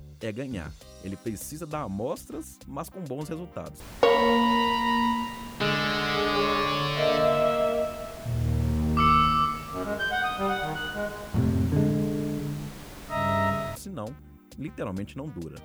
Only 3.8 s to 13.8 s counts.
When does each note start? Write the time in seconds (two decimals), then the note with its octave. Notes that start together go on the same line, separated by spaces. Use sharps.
4.03 A#3 C#5 A#5 B5
5.61 D3 G#3
6.31 C#5
6.98 A#3 D#5 E5
8.25 D#2 A#2
8.97 F1 D6 E6 C#7
9.71 F#2
9.84 G#3
9.99 G6
10.12 F#5
10.24 D#6
10.38 G3
10.49 F#5
10.62 D#3
10.75 F#6
10.95 G#3
11.34 F2 A2 C3
11.72 D3 G#3
13.09 G2 C#3 D#5 E5 A#5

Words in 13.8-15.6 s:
Senão, literalmente não dura.